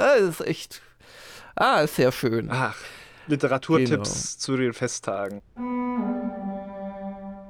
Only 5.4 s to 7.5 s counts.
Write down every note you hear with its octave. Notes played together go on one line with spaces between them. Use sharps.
B3
G3
G3